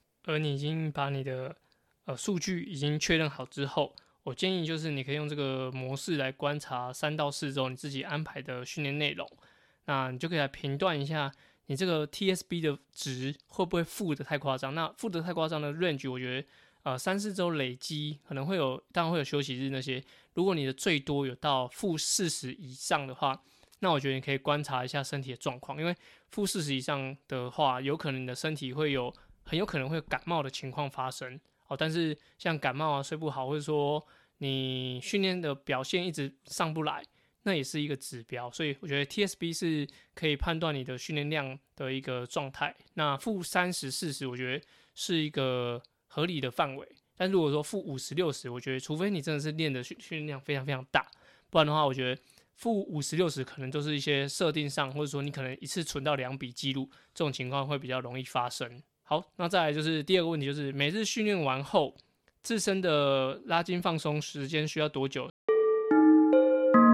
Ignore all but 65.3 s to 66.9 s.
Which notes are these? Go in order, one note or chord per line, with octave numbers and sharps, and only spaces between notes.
A4
D#4
C5
A#3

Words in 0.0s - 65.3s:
而你已经把你的呃数据已经确认好之后，我建议就是你可以用这个模式来观察三到四周你自己安排的训练内容。那你就可以来评断一下 你这个 TSB 的值会不会负的太夸张。那负的太夸张的 range，我觉得。呃，三四周累积可能会有，当然会有休息日那些。如果你的最多有到负四十以上的话，那我觉得你可以观察一下身体的状况，因为负四十以上的话，有可能你的身体会有很有可能会有感冒的情况发生。哦，但是像感冒啊、睡不好，或者说你训练的表现一直上不来，那也是一个指标。所以我觉得 TSB 是可以判断你的训练量的一个状态。那负三十、四十，我觉得是一个。合理的范围，但如果说负五十六十，我觉得除非你真的是练的训训练量非常非常大，不然的话，我觉得负五十六十可能都是一些设定上，或者说你可能一次存到两笔记录，这种情况会比较容易发生。好，那再来就是第二个问题，就是每日训练完后，自身的拉筋放松时间需要多久？